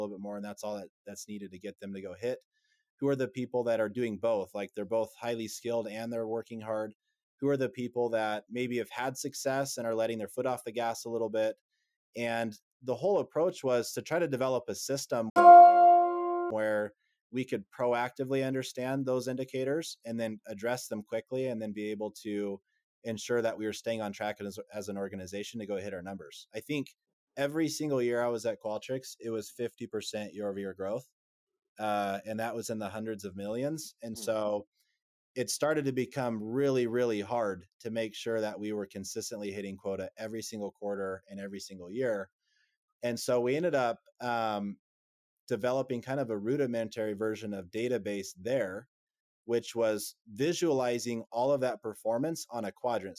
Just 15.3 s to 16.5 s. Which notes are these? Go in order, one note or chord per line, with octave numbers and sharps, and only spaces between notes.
F4 C#5 F5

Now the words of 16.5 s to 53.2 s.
where we could proactively understand those indicators and then address them quickly and then be able to ensure that we were staying on track as, as an organization to go hit our numbers. I think every single year I was at Qualtrics, it was 50% year over year growth. Uh, and that was in the hundreds of millions. And mm-hmm. so it started to become really, really hard to make sure that we were consistently hitting quota every single quarter and every single year. And so we ended up um, developing kind of a rudimentary version of Databased there which was visualizing all of that performance on a quadrant.